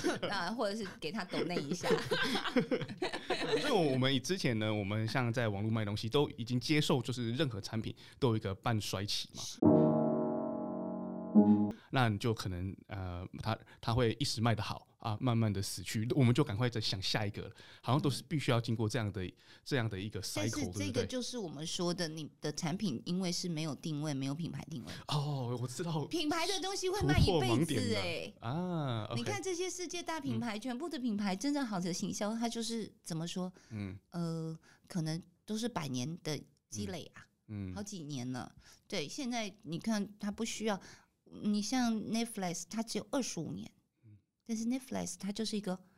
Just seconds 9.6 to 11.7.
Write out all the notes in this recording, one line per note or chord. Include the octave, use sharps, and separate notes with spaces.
F#1 F#2 D#3
G#2 G#3 D#4